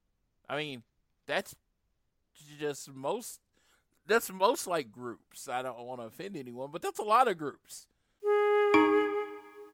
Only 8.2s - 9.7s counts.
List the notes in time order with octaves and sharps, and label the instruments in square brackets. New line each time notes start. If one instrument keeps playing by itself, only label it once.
[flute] G#4
[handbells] D#4 C#6 D7